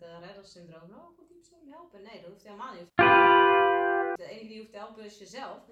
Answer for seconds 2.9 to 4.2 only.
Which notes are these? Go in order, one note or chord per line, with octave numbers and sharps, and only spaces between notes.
F4 G4 B4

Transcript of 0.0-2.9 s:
uh, reddersyndroom. Oh, moet die persoon helpen. Nee, dat hoeft helemaal niet.